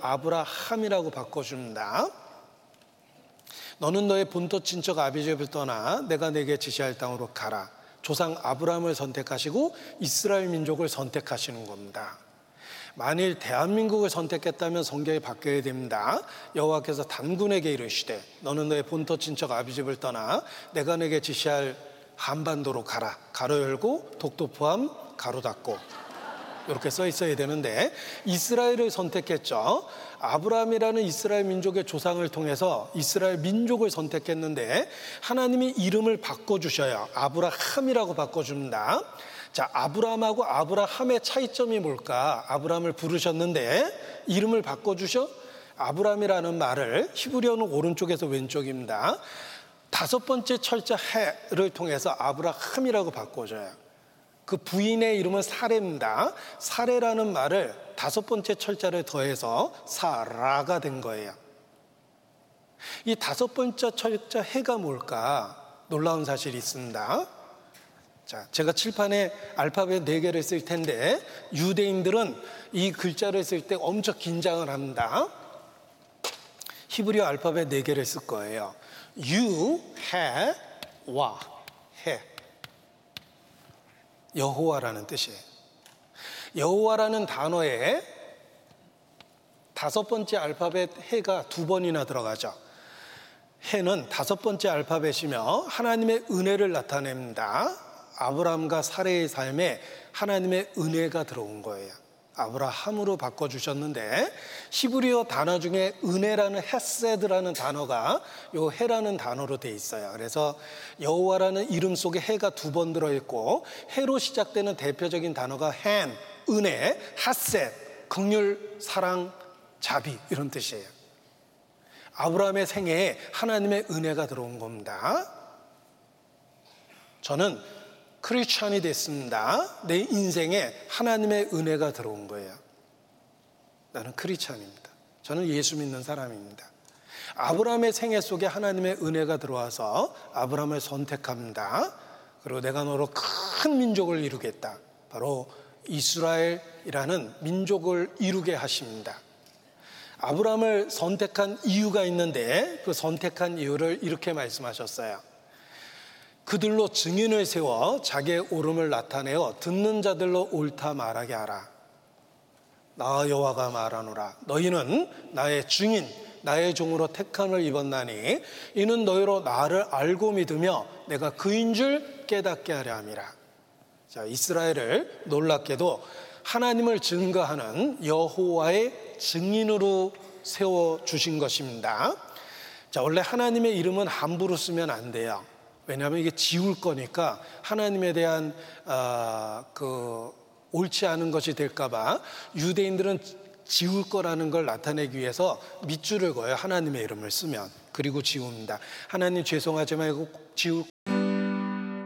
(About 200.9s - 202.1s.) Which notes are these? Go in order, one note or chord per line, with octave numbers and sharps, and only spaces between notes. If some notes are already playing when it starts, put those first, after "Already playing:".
G3 B3 D4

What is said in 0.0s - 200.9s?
아브라함이라고 바꿔줍니다. 너는 너의 본토 친척 아비집을 떠나 내가 내게 지시할 땅으로 가라. 조상 아브라함을 선택하시고 이스라엘 민족을 선택하시는 겁니다. 만일 대한민국을 선택했다면 성경이 바뀌어야 됩니다. 여호와께서 단군에게 이르시되 너는 너의 본토 친척 아비집을 떠나 내가 내게 지시할 한반도로 가라. 가로 열고 독도 포함 가로 닫고 이렇게 써 있어야 되는데 이스라엘을 선택했죠. 아브라함이라는 이스라엘 민족의 조상을 통해서 이스라엘 민족을 선택했는데 하나님이 이름을 바꿔주셔야 아브라함이라고 바꿔줍니다. 자, 아브라함하고 아브라함의 차이점이 뭘까? 아브라함을 부르셨는데 이름을 바꿔주셔? 아브라함이라는 말을 히브리어는 오른쪽에서 왼쪽입니다. 다섯 번째 철자 해를 통해서 아브라함이라고 바꿔줘요. 그 부인의 이름은 사례입니다. 사례라는 말을 다섯 번째 철자를 더해서 사라가 된 거예요. 이 다섯 번째 철자 해가 뭘까? 놀라운 사실이 있습니다. 자, 제가 칠판에 알파벳 네 개를 쓸 텐데 유대인들은 이 글자를 쓸때 엄청 긴장을 합니다. 히브리어 알파벳 네 개를 쓸 거예요. 유, 해, 와, 해. 여호와라는 뜻이에요. 여호와라는 단어에 다섯 번째 알파벳 해가 두 번이나 들어가죠. 해는 다섯 번째 알파벳이며 하나님의 은혜를 나타냅니다. 아브라함과 사례의 삶에 하나님의 은혜가 들어온 거예요. 아브라함으로 바꿔주셨는데 히브리어 단어 중에 은혜라는 헤세드라는 단어가 요 해라는 단어로 돼 있어요. 그래서 여호와라는 이름 속에 해가 두번 들어있고 해로 시작되는 대표적인 단어가 헨, 은혜, 하셋, 극률, 사랑, 자비 이런 뜻이에요. 아브라함의 생애에 하나님의 은혜가 들어온 겁니다. 저는 크리스천이 됐습니다. 내 인생에 하나님의 은혜가 들어온 거예요. 나는 크리스천입니다. 저는 예수 믿는 사람입니다. 아브라함의 생애 속에 하나님의 은혜가 들어와서 아브라함을 선택합니다. 그리고 내가 너로 큰 민족을 이루겠다. 바로 이스라엘이라는 민족을 이루게 하십니다. 아브라함을 선택한 이유가 있는데 그 선택한 이유를 이렇게 말씀하셨어요. 그들로 증인을 세워 자기의 오름을 나타내어 듣는 자들로 옳다 말하게 하라. 나 여호와가 말하노라. 너희는 나의 증인, 나의 종으로 택함을 입었나니 이는 너희로 나를 알고 믿으며 내가 그인 줄 깨닫게 하려 함이라. 자, 이스라엘을 놀랍게도 하나님을 증거하는 여호와의 증인으로 세워 주신 것입니다. 자, 원래 하나님의 이름은 함부로 쓰면 안 돼요. 왜냐하면 이게 지울 거니까 하나님에 대한 어, 그 옳지 않은 것이 될까봐 유대인들은 지울 거라는 걸 나타내기 위해서 밑줄을 그어요. 하나님의 이름을 쓰면. 그리고 지웁니다. 하나님 죄송하지만 이거 지울